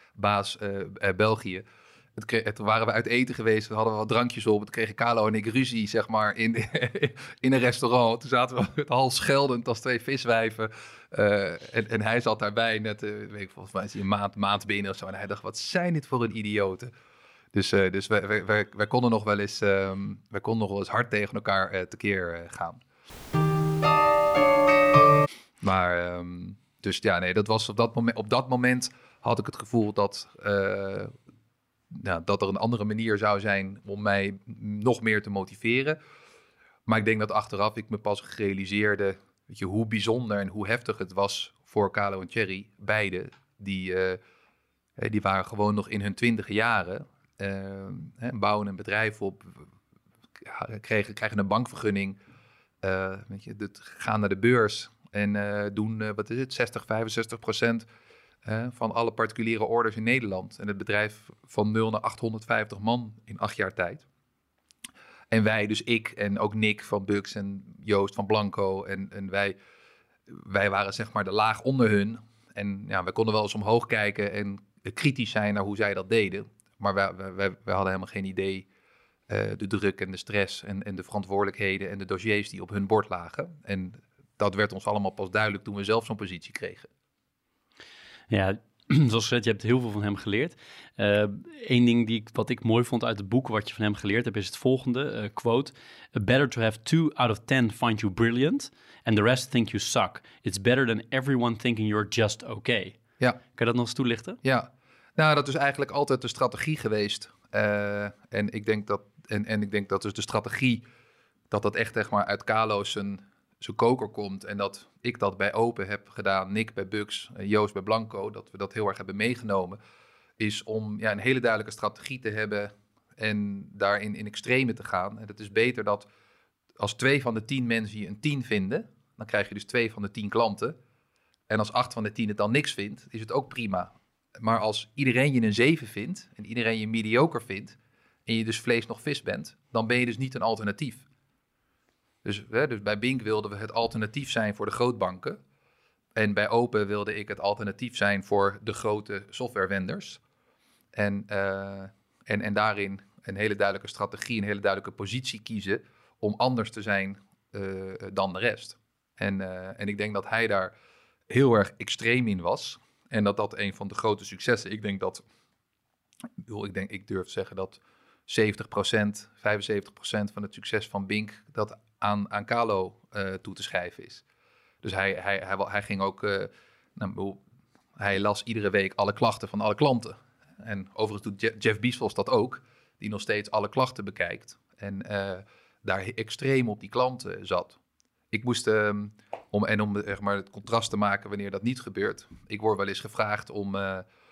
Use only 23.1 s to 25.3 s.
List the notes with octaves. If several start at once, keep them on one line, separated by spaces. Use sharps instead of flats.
D#3 G4
D5 D#5 F5 A5 D#6
D4 C#5 F5
D#6 G6 A#6 B6 C#7 E7
D3 D#5 C6 D6 D#7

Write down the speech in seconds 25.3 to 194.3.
Maar, ehm, dus ja, nee, dat was op dat moment, op dat moment had ik het gevoel dat, nou, dat er een andere manier zou zijn om mij nog meer te motiveren. Maar ik denk dat achteraf ik me pas realiseerde, weet je, hoe bijzonder en hoe heftig het was voor Carlo en Thierry, beide. Die, die waren gewoon nog in hun twintige jaren, hè, bouwen een bedrijf op, ja, kregen, krijgen een bankvergunning, eh, weet je, gaan naar de beurs en eh, doen, eh, wat is het, 60, 65 procent van alle particuliere orders in Nederland. En het bedrijf van 0 naar 850 man in acht jaar tijd. En wij, dus ik en ook Nick van Bugs en Joost van Blanco en, en wij, wij waren zeg maar de laag onder hun. En ja, wij konden wel eens omhoog kijken en kritisch zijn naar hoe zij dat deden. Maar wij, wij, wij, wij hadden helemaal geen idee eh, de druk en de stress en, en de verantwoordelijkheden en de dossiers die op hun bord lagen. En dat werd ons allemaal pas duidelijk toen we zelf zo'n positie kregen. Ja, zoals gezegd, je hebt heel veel van hem geleerd. Eén ding die ik, wat ik mooi vond uit het boek wat je van hem geleerd hebt, is het volgende, eh, quote. Better to have two out of ten find you brilliant and the rest think you suck. It's better than everyone thinking you're just okay. Ja, Kan je dat nog eens toelichten? Ja, nou, dat is eigenlijk altijd de strategie geweest. Eh, en, ik denk dat, en, en ik denk dat dus de strategie, dat dat echt zeg maar, uit Kalo zijn, koker komt. En dat ik dat bij Open heb gedaan, Nick bij en Joost bij Blanco, dat we dat heel erg hebben meegenomen. Is om ja, een hele duidelijke strategie te hebben en daarin in extreme te gaan. En het is beter dat als twee van de tien mensen je een tien vinden, dan krijg je dus twee van de tien klanten. En als acht van de tien het dan niks vindt, is het ook prima. Maar als iedereen je een 7 vindt en iedereen je mediocre vindt en je dus vlees nog vis bent, dan ben je dus niet een alternatief. Dus, hè, dus bij Bink wilden we het alternatief zijn voor de grootbanken. En bij Open wilde ik het alternatief zijn voor de grote softwarevendors. En, eh, en, en daarin een hele duidelijke strategie, een hele duidelijke positie kiezen om anders te zijn eh, dan de rest. En, eh, en ik denk dat hij daar heel erg extreem in was. En dat dat een van de grote successen. Ik denk dat, ik, denk, ik durf te zeggen dat 70%, 75% van het succes van Bink dat aan, aan Kalo eh, toe te schrijven is. Dus hij, hij, hij, hij ging ook, eh, nou, hij las iedere week alle klachten van alle klanten. En overigens doet Je- Jeff Bezos dat ook, die nog steeds alle klachten bekijkt. En eh, daar extreem op die klanten zat. Ik moest, ehm, om, en om zeg maar, het contrast te maken wanneer dat niet gebeurt. Ik word wel eens gevraagd om, eh,